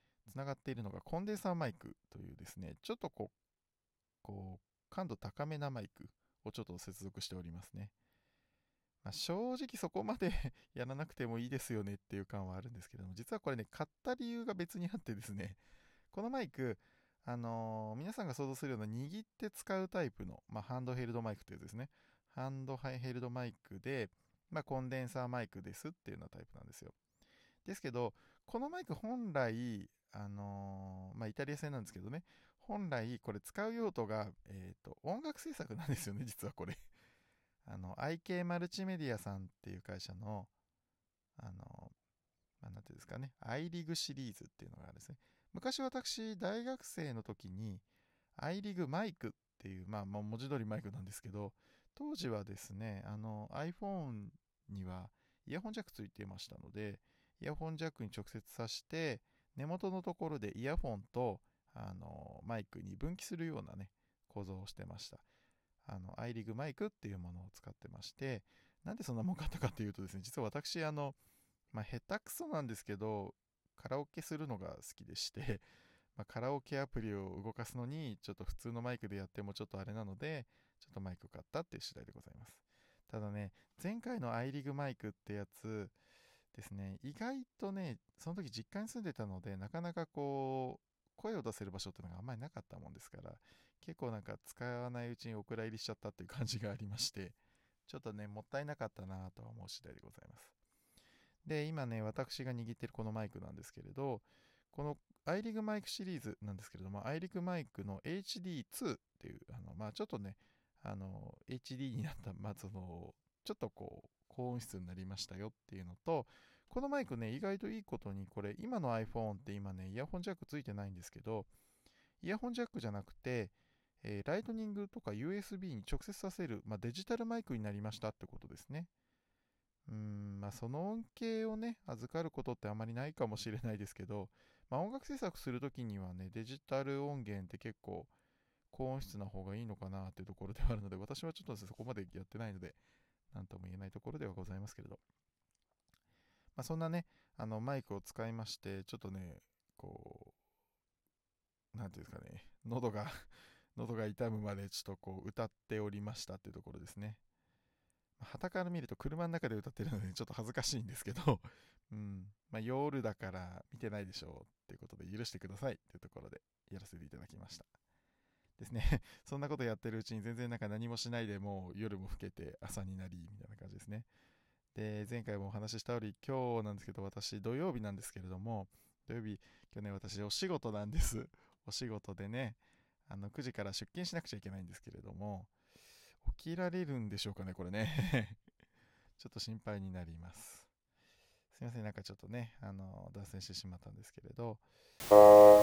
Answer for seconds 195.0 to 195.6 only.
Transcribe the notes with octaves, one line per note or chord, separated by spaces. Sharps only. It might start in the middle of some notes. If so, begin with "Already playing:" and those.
G#2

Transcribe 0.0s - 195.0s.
つながっているのがコンデンサーマイクというですね、ちょっとこう、こう、感度高めなマイクをちょっと接続しておりますね。まあ、正直そこまでやらなくてもいいですよねっていう感はあるんですけども、実はこれね、買った理由が別にあってですね、このマイク、あのー、皆さんが想像するような握って使うタイプの、まあ、ハンドヘルドマイクというですね、ハンドヘルドマイクで、まあ、コンデンサーマイクですっていうようなタイプなんですよ。ですけど、このマイク本来、あのー、まあ、イタリア製なんですけどね、本来これ使う用途が、えっ、ー、と、音楽制作なんですよね、 実はこれ。あの、IK マルチメディアさんっていう会社の、あの、まあ、なんていうんですかね、アイリグシリーズっていうのがあるんですね。昔私、大学生の時に、アイリグマイクっていう、まあ、まあ、文字通りマイクなんですけど、当時はですね、あの、iPhone にはイヤホンジャックついてましたので、イヤホンジャックに直接挿して、根元のところでイヤホンとあのマイクに分岐するようなね、構造をしてました。あの、アイリグマイクっていうものを使ってまして、なんでそんなもんかったかっていうとですね、実は私、あの、まあ、下手くそなんですけど、カラオケするのが好きでして、まあ、カラオケアプリを動かすのに、ちょっと普通のマイクでやってもちょっとあれなので、ちょっとマイクを買ったっていう次第でございます。ただね、前回のアイリグマイクってやつですね、意外とね、その時実家に住んでたので、なかなかこう、声を出せる場所っていうのがあんまりなかったもんですから、結構なんか使わないうちにお蔵入りしちゃったっていう感じがありまして、ちょっとね、もったいなかったなとは思う次第でございます。で、今ね、私が握ってるこのマイクなんですけれど、このアイリグマイクシリーズなんですけれども、アイリグマイクの HD2 っていう、あの、まあちょっとね、あの、HD になった、まあその、ちょっとこう、高音質になりましたよっていうのと、このマイクね、意外といいことに、これ、今の iPhone って今ね、イヤホンジャックついてないんですけど、イヤホンジャックじゃなくて、えー、ライトニングとか USB に直接させる、まあ、デジタルマイクになりましたってことですね。うん、まあ、その恩恵をね、預かることってあまりないかもしれないですけど、まあ、音楽制作するときにはね、デジタル音源って結構高音質な方がいいのかなっていうところではあるので、私はちょっとそこまでやってないので、なんとも言えないところではございますけれど。まあ、そんなね、あのマイクを使いまして、ちょっとね、こう、なんていうんですかね、喉が喉が痛むまでちょっとこう歌っておりましたっていうところですね。旗から見ると車の中で歌ってるのでちょっと恥ずかしいんですけど、うん、まあ、夜だから見てないでしょうっていうことで許してくださいっていうところでやらせていただきました。ですね。そんなことやってるうちに全然なんか何もしないでもう夜も更けて朝になりみたいな感じですね。で、前回もお話しした通り、今日なんですけど、私、土曜日なんですけれども、土曜日、今日ね、私、お仕事なんです。お仕事でね、あの、9時から出勤しなくちゃいけないんですけれども、起きられるんでしょうかね、これね。ちょっと心配になります。すいません、なんかちょっとね、あの、脱線してしまったんですけれど、